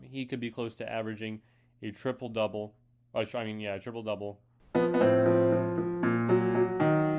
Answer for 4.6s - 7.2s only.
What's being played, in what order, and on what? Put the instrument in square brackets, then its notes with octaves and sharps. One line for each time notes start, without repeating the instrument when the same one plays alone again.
[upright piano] F3 B3
B3
A2 C4
F3
F3
F3
A#2
F#3
F#3
D#3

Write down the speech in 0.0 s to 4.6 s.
He could be close to averaging a triple double. I mean, yeah, triple double,